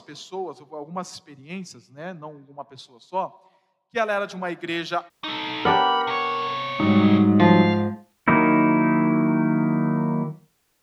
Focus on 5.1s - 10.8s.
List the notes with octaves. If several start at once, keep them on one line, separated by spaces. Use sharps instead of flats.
D#4 A4
B3 D4 G4 A#4 F#5 A#5 B5
C3 C#5
G#2 F#3 G3 D#4
F3 F5
D#3 F#3 A#3 D#4 E4